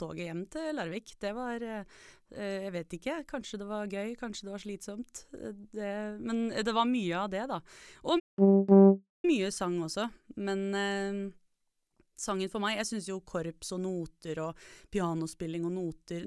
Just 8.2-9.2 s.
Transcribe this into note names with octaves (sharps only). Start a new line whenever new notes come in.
G3
G3